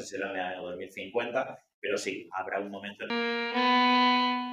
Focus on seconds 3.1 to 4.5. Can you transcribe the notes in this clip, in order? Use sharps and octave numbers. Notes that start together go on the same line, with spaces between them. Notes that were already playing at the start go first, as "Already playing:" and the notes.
Already playing: A#3
B3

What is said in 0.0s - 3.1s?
si será en el año 2050, pero sí, habrá un momento en